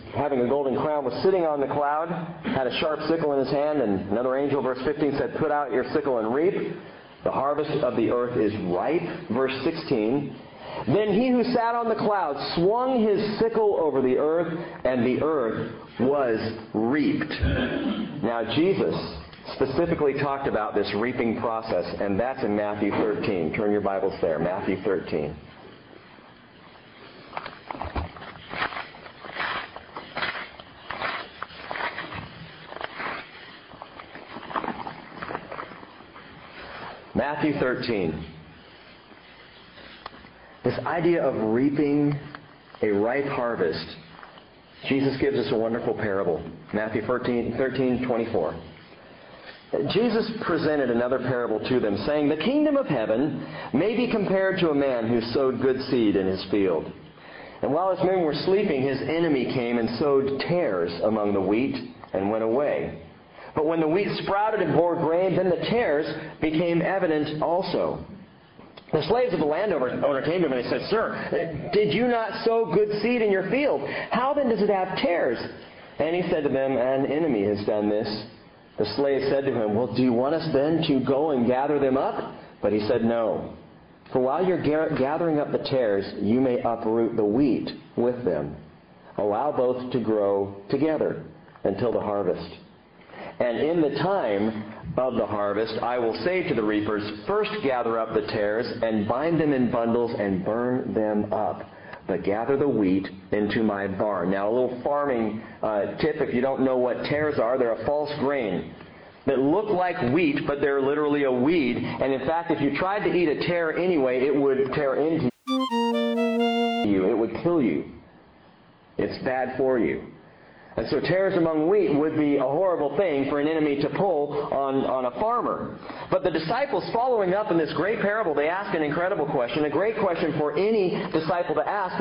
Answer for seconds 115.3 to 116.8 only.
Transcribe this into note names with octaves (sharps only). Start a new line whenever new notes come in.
C4 D6
C6
A#3 A#5
D5
E5
F5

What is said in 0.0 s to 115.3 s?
having a golden crown, was sitting on the cloud, had a sharp sickle in his hand, and another angel, verse 15, said, Put out your sickle and reap. The harvest of the earth is ripe. Verse 16. Then he who sat on the cloud swung his sickle over the earth, and the earth was reaped. Now, Jesus specifically talked about this reaping process, and that's in Matthew 13. Turn your Bibles there. Matthew 13. Matthew 13. This idea of reaping a ripe harvest. Jesus gives us a wonderful parable. Matthew 13, 13 24. Jesus presented another parable to them, saying, The kingdom of heaven may be compared to a man who sowed good seed in his field. And while his men were sleeping, his enemy came and sowed tares among the wheat and went away. But when the wheat sprouted and bore grain, then the tares became evident also. The slaves of the landowner came to him and they said, Sir, did you not sow good seed in your field? How then does it have tares? And he said to them, An enemy has done this. The slave said to him, Well, do you want us then to go and gather them up? But he said, No. For while you're gathering up the tares, you may uproot the wheat with them. Allow both to grow together until the harvest. And in the time of the harvest, I will say to the reapers, First gather up the tares and bind them in bundles and burn them up. But gather the wheat into my barn. Now, a little farming uh, tip if you don't know what tares are, they're a false grain. that look like wheat, but they're literally a weed. And in fact, if you tried to eat a tare anyway, it would tear into